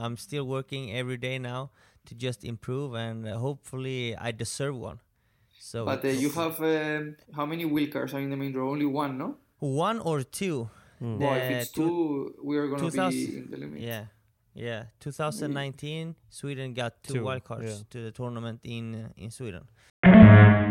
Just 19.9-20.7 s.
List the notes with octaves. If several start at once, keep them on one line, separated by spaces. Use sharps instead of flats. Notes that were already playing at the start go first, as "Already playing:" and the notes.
F#3
A3
G#2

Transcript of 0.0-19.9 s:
I'm still working every day now to just improve, and uh, hopefully, I deserve one. So, But uh, you have um, how many wheel cards are in the main draw? Only one, no? one or two. Well, if it's two- two, we are gonna 2000 be in the limit. Yeah, yeah. 2019, Sweden got two, Two, wildcards yeah. to the tournament in uh, in Sweden.